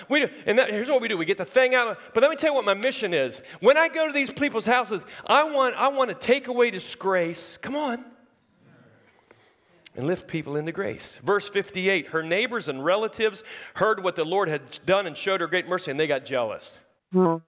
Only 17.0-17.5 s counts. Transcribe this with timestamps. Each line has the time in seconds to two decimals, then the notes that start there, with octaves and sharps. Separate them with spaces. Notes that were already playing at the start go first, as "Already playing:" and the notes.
17.13 F#3
17.26 E3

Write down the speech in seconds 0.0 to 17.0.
We do, and that, here's what we do we get the thing out. But let me tell you what my mission is. When I go to these people's houses, I want, I want to take away disgrace. Come on. And lift people into grace. Verse 58 Her neighbors and relatives heard what the Lord had done and showed her great mercy, and they got jealous.